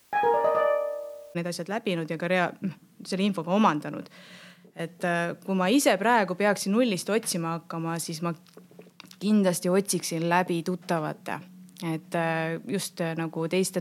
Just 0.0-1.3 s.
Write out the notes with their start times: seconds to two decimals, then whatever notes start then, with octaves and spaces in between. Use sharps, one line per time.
0.13 G#5
0.23 A#4
0.34 D5
0.44 D#5
0.55 D5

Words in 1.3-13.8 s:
need asjad läbinud ja ka rea-, noh, selle info ka omandanud. et äh, kui ma ise praegu peaksin nullist otsima hakkama, siis ma kindlasti otsiksin läbi tuttavate et äh, just äh, nagu teiste